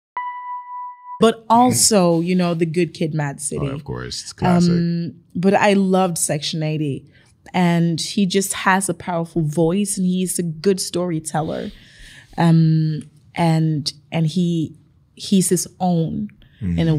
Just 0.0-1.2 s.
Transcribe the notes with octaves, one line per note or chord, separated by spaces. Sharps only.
B5